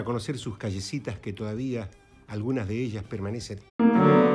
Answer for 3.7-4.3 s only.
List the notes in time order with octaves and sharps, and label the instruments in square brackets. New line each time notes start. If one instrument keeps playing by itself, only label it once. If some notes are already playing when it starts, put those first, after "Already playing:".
[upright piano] A#3
[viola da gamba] D3 [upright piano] F#3
[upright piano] B3